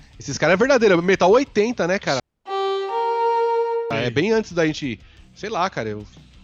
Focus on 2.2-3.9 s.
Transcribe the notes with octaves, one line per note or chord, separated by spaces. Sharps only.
G4
A#4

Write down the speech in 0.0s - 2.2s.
Esses caras é verdadeiro, metal 80, né, cara?